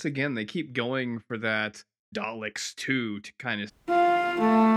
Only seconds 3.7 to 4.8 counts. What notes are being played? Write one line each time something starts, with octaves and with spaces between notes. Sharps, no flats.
F4
A3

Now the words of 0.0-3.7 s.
again, they keep going for that Daleks 2 to kind of